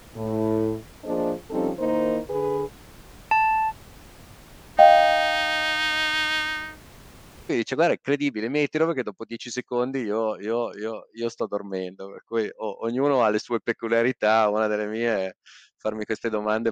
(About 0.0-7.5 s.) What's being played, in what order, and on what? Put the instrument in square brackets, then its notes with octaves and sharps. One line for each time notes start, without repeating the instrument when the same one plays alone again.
[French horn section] A2
F3 A#3 D4 G#4 C5 D#5
F3 G3 C4 C#4 D#4 A4
D#3 A#3 D#4 E4 C5
D3 G#4 B4
[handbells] A5
[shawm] D#4 [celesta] D#5 F5 G5